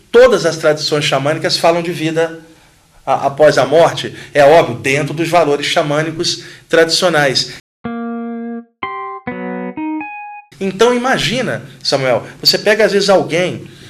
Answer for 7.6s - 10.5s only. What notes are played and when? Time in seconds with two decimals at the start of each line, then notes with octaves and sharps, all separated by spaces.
7.85 A#3
8.83 G4 C6
9.27 F#3 B3
9.77 D#4
10.01 G#5